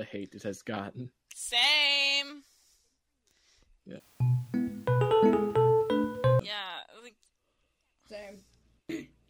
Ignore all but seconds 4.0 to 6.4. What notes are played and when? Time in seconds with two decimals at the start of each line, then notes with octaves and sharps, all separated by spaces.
4.20 B2
4.54 G#3 B3 E4
4.87 B2 B4
5.01 G#4
5.11 A4
5.23 G#3 B3 E4
5.33 G#4
5.56 B2 A4
5.90 A3 D4 B4
6.24 B2 C5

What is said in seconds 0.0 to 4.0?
hate it has gotten. Same. Yeah.